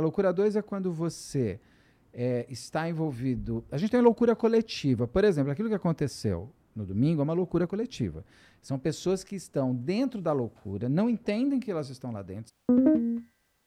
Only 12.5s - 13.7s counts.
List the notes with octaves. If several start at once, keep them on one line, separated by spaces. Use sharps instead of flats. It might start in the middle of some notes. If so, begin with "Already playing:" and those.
B3
C4
D#4
A#3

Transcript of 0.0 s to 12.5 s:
A loucura 2 é quando você é, está envolvido. A gente tem loucura coletiva. Por exemplo, aquilo que aconteceu no domingo é uma loucura coletiva. São pessoas que estão dentro da loucura, não entendem que elas estão lá dentro.